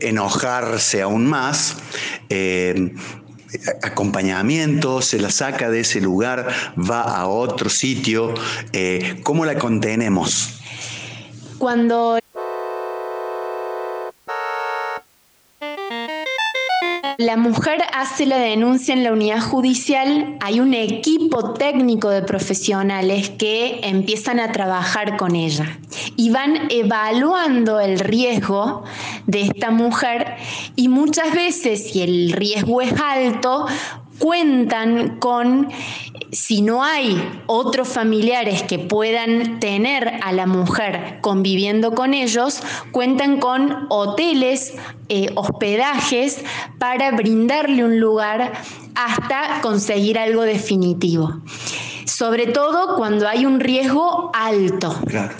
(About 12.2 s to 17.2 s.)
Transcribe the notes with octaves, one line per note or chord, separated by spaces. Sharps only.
F#4 A4 B4 C5 D#5 E5
A4 A#4 C#5 D#5 F#5 E6
D4
G4
A#3
D#4
C5
A5
C5
F#5
F4
C#4